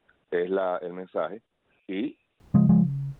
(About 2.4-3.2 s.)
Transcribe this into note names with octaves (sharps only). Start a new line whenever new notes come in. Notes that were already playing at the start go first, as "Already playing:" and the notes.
C#3 F3 G#3
F3 G#3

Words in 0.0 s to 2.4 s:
es la, el mensaje y,